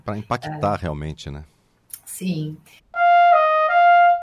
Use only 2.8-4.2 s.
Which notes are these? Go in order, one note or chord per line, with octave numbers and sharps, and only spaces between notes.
F5
D#5
F5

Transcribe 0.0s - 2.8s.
Para impactar é, realmente, né? Sim.